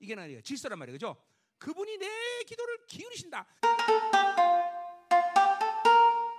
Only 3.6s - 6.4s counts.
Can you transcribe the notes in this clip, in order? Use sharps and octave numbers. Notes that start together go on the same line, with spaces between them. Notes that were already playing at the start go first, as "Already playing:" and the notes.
A#4
A#4
A4
G4
F4
F4
G4
A4
A#4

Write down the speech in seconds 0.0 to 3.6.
이게 아니에요. 질서란 말이에요. 그죠? 그분이 내 기도를 기울이신다.